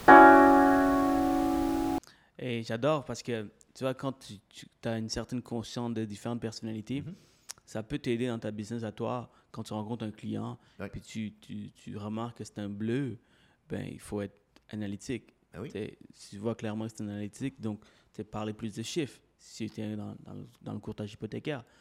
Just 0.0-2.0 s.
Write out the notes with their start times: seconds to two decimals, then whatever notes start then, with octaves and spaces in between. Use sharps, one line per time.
0.08 C#4 E4 F#4 D5